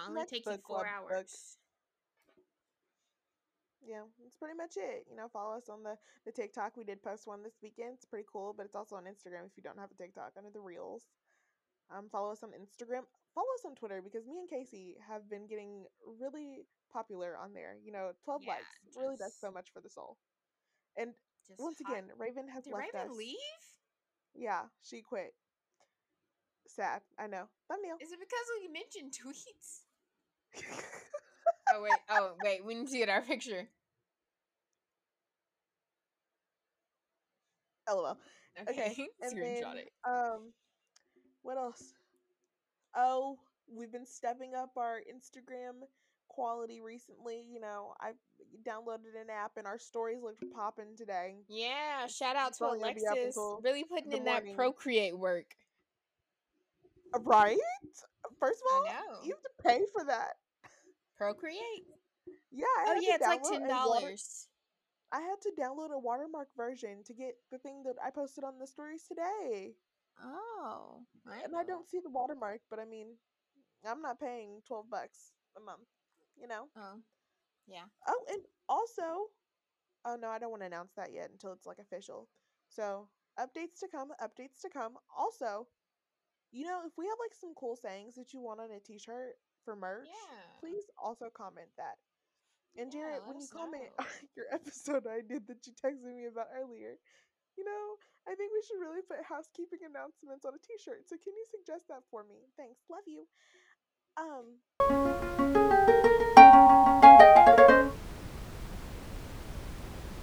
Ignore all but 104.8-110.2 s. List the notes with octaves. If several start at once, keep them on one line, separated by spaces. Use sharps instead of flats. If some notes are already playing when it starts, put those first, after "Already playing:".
Already playing: C#5
C#4
F4
F4
C#4
G#4
G4
A#4
A#4
A#4
C#4 G5 A#5
C#4
C#4
C#4
C#4 F5 G#5
G#4 D#5 G5
F4 F5 G#5
C#5 F5
A#4
C#5 F5
C#4 C5 D#5